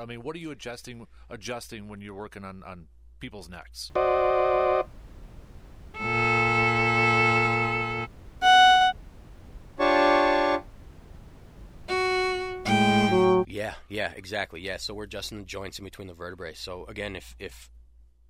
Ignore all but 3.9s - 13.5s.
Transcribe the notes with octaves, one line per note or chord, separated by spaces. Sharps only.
F#4 C5 D5 D#5
A#2 A4
F#5
D4 F4 G4 C#5 A5 C#6
F#4
A2 G#3 G5
F#3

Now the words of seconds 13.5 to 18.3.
Yeah, yeah, exactly. Yeah, so we're adjusting the joints in between the vertebrae. So again, if if